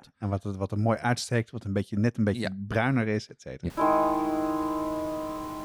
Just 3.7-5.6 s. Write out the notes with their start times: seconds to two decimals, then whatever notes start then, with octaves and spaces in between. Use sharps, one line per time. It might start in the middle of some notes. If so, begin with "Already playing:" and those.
3.77 D#3 G#3 E4